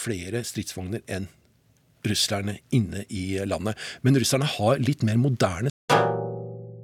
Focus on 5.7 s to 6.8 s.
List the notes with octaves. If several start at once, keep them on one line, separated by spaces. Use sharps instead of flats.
A#2 E3 F#3 G3 B3